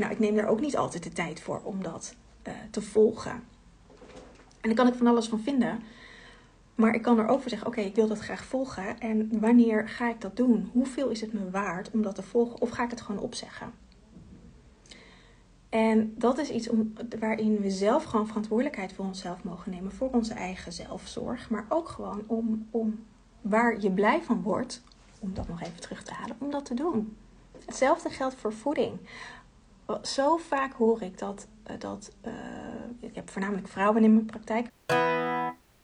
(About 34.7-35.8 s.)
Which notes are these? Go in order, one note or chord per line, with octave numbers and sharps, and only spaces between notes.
E3 B3